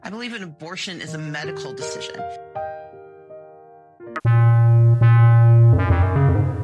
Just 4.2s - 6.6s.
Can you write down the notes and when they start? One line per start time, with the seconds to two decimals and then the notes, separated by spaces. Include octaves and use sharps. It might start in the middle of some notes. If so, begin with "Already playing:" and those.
4.25 A#2
5.01 A#2
5.73 F2
5.78 F#2
5.90 F2
6.03 F#2
6.16 C#3
6.29 F2
6.35 G#2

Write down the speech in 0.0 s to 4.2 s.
I believe an abortion is a medical decision. I